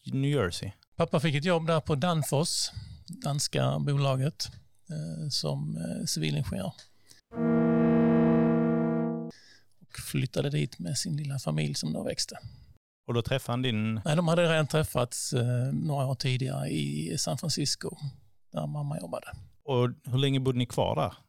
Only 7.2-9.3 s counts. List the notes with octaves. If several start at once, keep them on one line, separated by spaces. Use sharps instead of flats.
E3 A#3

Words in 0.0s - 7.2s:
New Jersey? Pappa fick ett jobb där på Danfoss, danska bolaget, eh, som eh, civilingenjör.